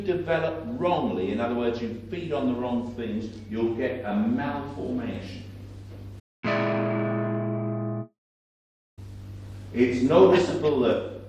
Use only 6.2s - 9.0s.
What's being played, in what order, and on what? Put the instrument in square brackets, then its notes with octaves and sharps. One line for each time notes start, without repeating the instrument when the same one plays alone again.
[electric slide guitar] A#2 G#3 E4 D5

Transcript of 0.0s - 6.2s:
develop wrongly, in other words, you feed on the wrong things, you'll get a malformation.